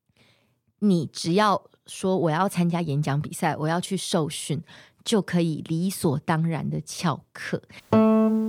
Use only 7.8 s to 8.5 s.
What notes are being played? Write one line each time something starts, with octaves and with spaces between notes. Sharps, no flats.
A3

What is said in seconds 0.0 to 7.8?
你只要。说我要参加演讲比赛，我要去受训，就可以理所当然的翘课。